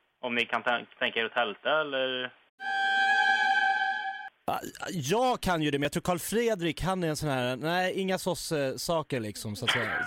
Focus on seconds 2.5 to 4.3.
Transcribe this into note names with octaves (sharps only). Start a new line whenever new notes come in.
G5 G#5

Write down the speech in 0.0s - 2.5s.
Om ni kan tän- tänka er att tälta eller...